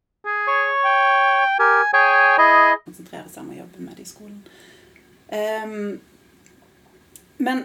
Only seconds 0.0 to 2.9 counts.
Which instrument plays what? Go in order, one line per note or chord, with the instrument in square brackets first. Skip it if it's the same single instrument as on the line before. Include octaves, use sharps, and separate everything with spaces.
[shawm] G#4
[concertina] C#5 C#6
[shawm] G5
[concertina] G4 A#4 [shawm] G#5
[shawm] G#4 [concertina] C#5 G5 G#5
[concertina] E4 D#5 [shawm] G#4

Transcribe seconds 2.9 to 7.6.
konsentrere seg om å jobbe med det i skolen. Um, men,